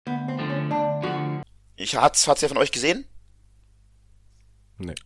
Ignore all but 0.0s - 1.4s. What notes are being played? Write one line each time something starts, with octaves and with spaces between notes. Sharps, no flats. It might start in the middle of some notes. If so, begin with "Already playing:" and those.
D2 B3
C4
D3 F3 A3
C#4
D2 D4
D3 F3 A3 F#4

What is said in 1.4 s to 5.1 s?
Ich hat's, hat's ja von euch gesehen? Nee.